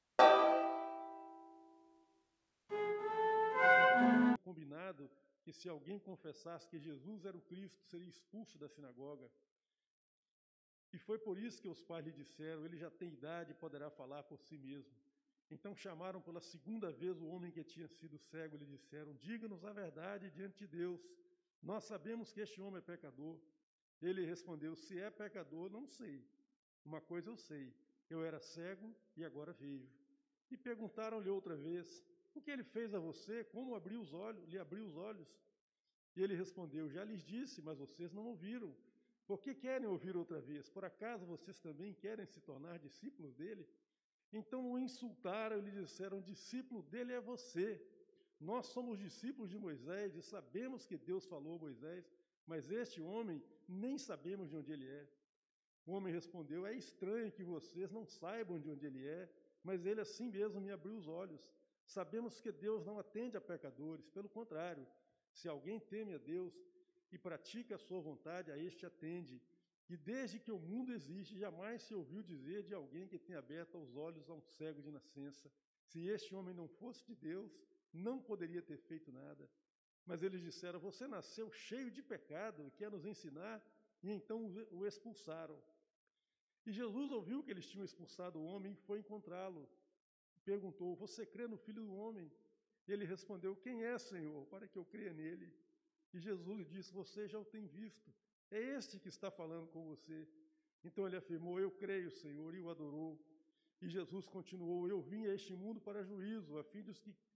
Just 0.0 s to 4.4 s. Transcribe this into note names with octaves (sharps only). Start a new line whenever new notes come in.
E4 G4 D#5
G#4
A4
C5 F#5
A3 B3